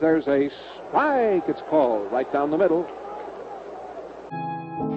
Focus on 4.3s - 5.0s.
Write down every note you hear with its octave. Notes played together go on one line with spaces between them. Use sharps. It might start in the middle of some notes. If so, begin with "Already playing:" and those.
Already playing: C#3 E3 C4 G#5
D#3 A3 C4 D#4